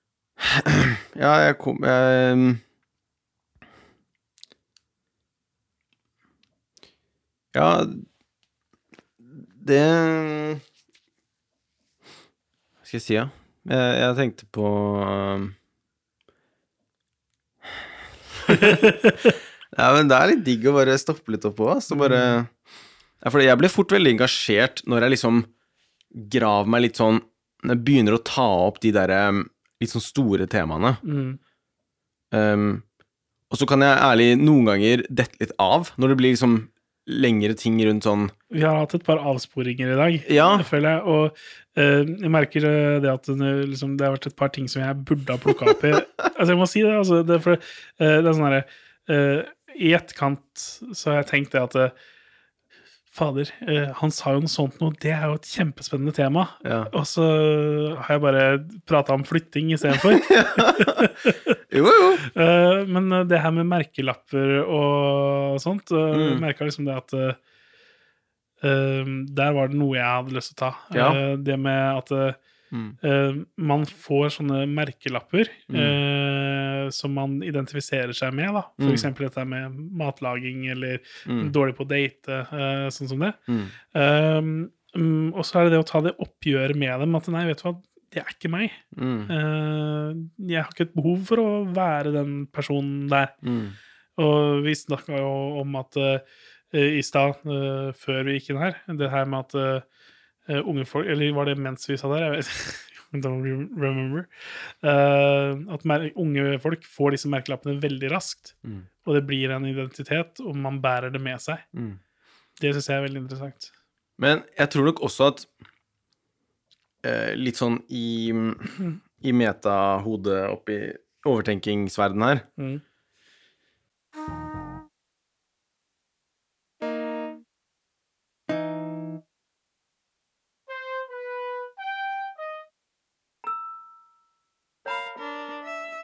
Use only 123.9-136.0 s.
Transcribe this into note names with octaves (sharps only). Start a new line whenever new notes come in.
D#4
D#2 A#2 F3
F1 E2
A#3 D#4
E3 D#4
C5
B4
G5
D#5
A#5 E6
A#4 C#5 F5 A#5 B5
D4 A#4
E5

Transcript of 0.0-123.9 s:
Ja, jeg kom jeg, Ja, det Hva skal jeg si, ja? Jeg, jeg tenkte på Nei, Ja, men det er litt digg å bare stoppe litt opp òg. Så bare ja, for jeg blir fort veldig engasjert når jeg liksom graver meg litt sånn Når jeg begynner å ta opp de der um, litt sånn store temaene. Mm. Um, og så kan jeg ærlig noen ganger dette litt av, når det blir liksom lengre ting rundt sånn Vi har hatt et par avsporinger i dag, Ja. føler jeg. Og uh, jeg merker eh, det at det, liksom, det har vært et par ting som jeg burde ha plukka opp i. altså, jeg må si det, altså. Det, for, uh, det er sånn herre uh, I etterkant så har jeg tenkt det at eh, Fader, eh, han sa jo noe sånt noe. Det er jo et kjempespennende tema. Ja. Og så har jeg bare prata om flytting istedenfor. Jo, jo. Uh, men uh, det her med merkelapper og sånt, Mm. merka liksom det at Der var det noe jeg hadde lyst til å ta. Ja. Det med at Mm. uh, man får sånne merkelapper Mm. uh, som man identifiserer seg med. da For Mm. eksempel dette med matlaging eller Mm. dårlig på å date, uh, sånn som det. Um, og så er det det å ta det oppgjøret med dem. At nei, vet du hva, det er ikke meg. Jeg har ikke et behov for å være den personen der. Mm. Og vi snakka jo om at i stad, før vi gikk inn her, det her med at uh, unge folk Eller var det mens vi sa der? Jeg vet ikke don't re- remember. Uh, at unge folk får disse merkelappene veldig raskt. Mm. Og det blir en identitet, og man bærer det med seg. Mm. Det syns jeg er veldig interessant. Men jeg tror nok også at uh, litt sånn i, i metahodet oppi overtenkingsverdenen her, Mm.